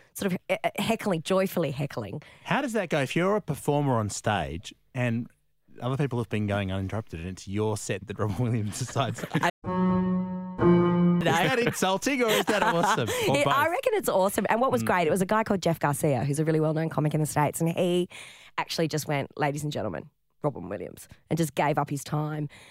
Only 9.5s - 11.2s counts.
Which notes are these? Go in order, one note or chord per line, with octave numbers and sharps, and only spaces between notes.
F#3
F3